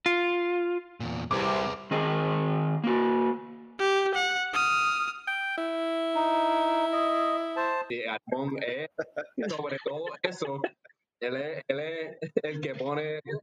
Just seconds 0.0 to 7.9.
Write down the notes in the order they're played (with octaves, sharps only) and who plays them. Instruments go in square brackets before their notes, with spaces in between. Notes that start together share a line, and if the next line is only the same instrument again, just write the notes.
[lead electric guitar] F4
E2 A#2
[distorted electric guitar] C2 [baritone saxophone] C3 [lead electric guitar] G#4 B4 [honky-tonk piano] D6
[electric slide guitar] D#3 C4 G#4 D#5
A#3 F#4
[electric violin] G4
F#5
D#6 F6
[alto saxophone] G5
E4
[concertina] D#4
D#5
C5 A5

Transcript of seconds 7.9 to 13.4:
Y Albon es, sobre todo eso, él es, él es el que pone